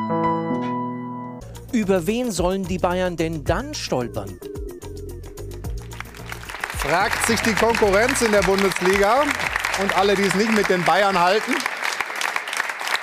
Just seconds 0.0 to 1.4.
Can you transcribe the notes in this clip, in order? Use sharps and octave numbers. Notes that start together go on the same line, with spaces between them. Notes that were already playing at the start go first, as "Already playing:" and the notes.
Already playing: A2 B5
E3
B5
B2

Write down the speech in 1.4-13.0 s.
über wen sollen die Bayern denn dann stolpern? Fragt sich die Konkurrenz in der Bundesliga und alle, die es nicht mit den Bayern halten.